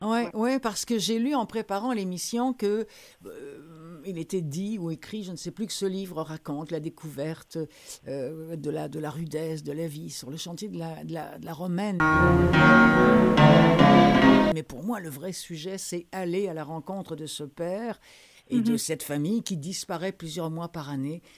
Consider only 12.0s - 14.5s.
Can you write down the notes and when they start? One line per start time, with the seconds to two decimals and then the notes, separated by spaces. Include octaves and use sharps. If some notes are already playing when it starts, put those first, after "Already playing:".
Already playing: D#3
12.12 E2 C#3 F3
12.53 D#3 F#3 A#3 C#4
12.95 B2 F#3 A3
13.37 D3 E3 A3 C4 E4
13.79 C#3 F3 G#3 B3 E4
14.15 B2
14.21 C3 D#4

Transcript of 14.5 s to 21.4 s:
Mais pour moi, le vrai sujet, c'est aller à la rencontre de ce père et de cette famille qui disparaît plusieurs mois par année